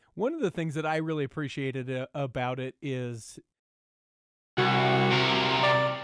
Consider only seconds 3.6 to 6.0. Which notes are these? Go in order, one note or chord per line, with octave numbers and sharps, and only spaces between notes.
C2 F#4
C3 A#4
D5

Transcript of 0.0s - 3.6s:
One of the things that I really appreciated uh, about it is